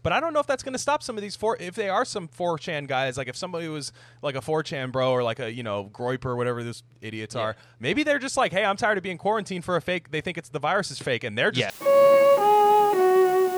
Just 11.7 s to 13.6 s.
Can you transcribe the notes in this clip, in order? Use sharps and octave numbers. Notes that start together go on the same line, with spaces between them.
C#5
G#4
F#4